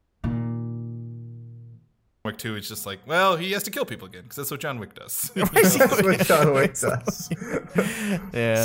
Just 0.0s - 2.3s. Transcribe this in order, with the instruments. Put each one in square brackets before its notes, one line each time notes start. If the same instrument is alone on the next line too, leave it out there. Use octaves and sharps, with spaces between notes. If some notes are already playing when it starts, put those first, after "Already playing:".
[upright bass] A#2 D#3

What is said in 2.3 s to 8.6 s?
Wick 2 is just like, well, he has to kill people again because that's what John Wick does. That's what John Wick does. Yeah.